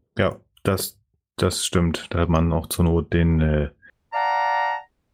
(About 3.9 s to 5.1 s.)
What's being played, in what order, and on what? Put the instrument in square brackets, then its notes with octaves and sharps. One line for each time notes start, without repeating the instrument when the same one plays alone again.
[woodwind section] D5 F5 F#5 A5 A#5